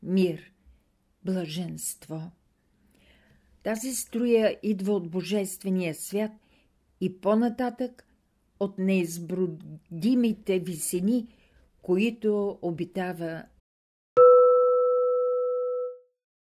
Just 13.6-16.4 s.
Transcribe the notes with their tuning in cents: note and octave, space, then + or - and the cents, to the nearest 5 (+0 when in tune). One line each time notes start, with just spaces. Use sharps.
B4 +10 E6 +0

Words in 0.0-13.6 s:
мир, блаженство. Тази струя идва от Божествения свят и по-нататък от неизбродимите висени, които обитава